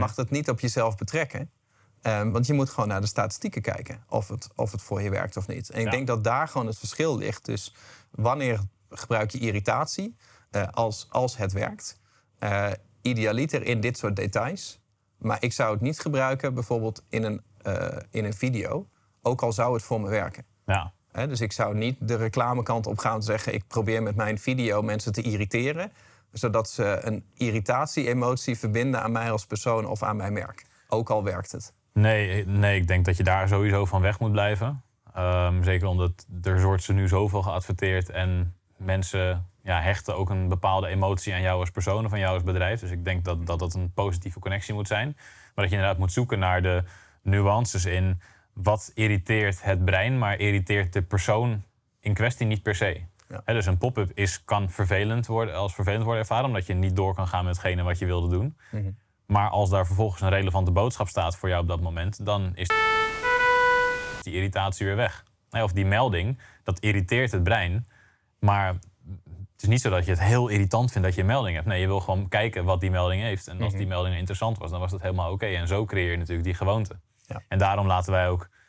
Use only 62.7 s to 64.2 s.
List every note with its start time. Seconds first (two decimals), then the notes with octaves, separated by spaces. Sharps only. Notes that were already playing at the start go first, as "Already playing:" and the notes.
Already playing: A4
63.23 B4
63.39 B4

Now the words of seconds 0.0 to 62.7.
mag het niet op jezelf betrekken. Ehm, want je moet gewoon naar de statistieken kijken of het, of het voor je werkt of niet. En ik denk dat daar gewoon het verschil ligt. Dus wanneer gebruik je irritatie uh, als, als het werkt? Uh, idealiter in dit soort details. Maar ik zou het niet gebruiken bijvoorbeeld in een, uh, in een video. Ook al zou het voor me werken. Ja. dus ik zou niet de reclamekant op gaan zeggen... ik probeer met mijn video mensen te irriteren zodat ze een irritatie-emotie verbinden aan mij als persoon of aan mijn merk. Ook al werkt het. Nee, nee ik denk dat je daar sowieso van weg moet blijven. Um, zeker omdat er wordt ze nu zoveel geadverteerd en mensen ja, hechten ook een bepaalde emotie aan jou als persoon of aan jou als bedrijf. Dus ik denk dat, dat dat een positieve connectie moet zijn. Maar dat je inderdaad moet zoeken naar de nuances in wat irriteert het brein, maar irriteert de persoon in kwestie niet per se dus een pop-up is, kan vervelend worden, als vervelend worden ervaren, omdat je niet door kan gaan met hetgene wat je wilde doen. Mhm. Maar als daar vervolgens een relevante boodschap staat voor jou op dat moment, dan is